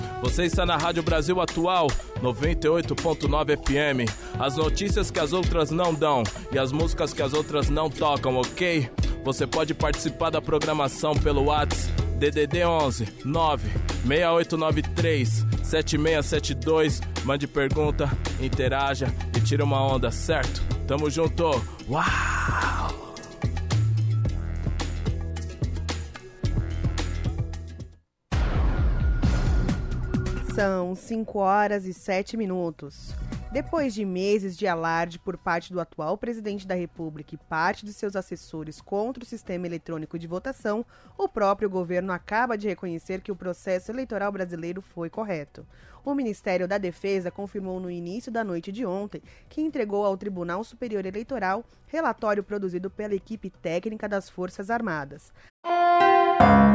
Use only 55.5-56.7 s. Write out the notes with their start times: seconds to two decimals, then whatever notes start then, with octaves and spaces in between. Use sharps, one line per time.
55.66 F4
56.00 G4
56.40 C#2 F5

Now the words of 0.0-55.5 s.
Você está na Rádio Brasil Atual, 98.9 FM. As notícias que as outras não dão e as músicas que as outras não tocam, ok? Você pode participar da programação pelo WhatsApp DDD 11 9 6893 7672. Mande pergunta, interaja e tira uma onda, certo? Tamo junto. Uau! São 5 horas e 7 minutos. Depois de meses de alarde por parte do atual presidente da República e parte de seus assessores contra o sistema eletrônico de votação, o próprio governo acaba de reconhecer que o processo eleitoral brasileiro foi correto. O Ministério da Defesa confirmou no início da noite de ontem que entregou ao Tribunal Superior Eleitoral relatório produzido pela equipe técnica das Forças Armadas.